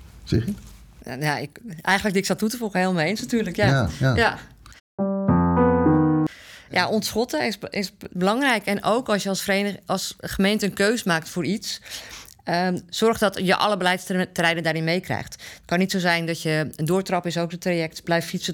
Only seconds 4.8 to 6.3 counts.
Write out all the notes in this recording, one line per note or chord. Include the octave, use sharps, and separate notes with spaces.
G3
F2
B3
D#3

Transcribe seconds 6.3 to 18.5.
ja ontschotten is, is belangrijk. En ook als je als, vereniging, als gemeente een keus maakt voor iets... Um, zorg dat je alle beleidsterreinen daarin meekrijgt. Het kan niet zo zijn dat je een doortrap is ook het traject, blijf fietsen